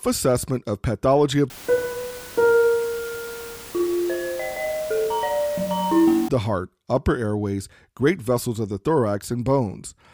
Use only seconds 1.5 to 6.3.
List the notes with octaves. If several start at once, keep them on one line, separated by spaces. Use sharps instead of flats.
B4
A#4
F4
C5
D#5
D#5
A4
A#5
D5
F#3
A#5
E4
A#3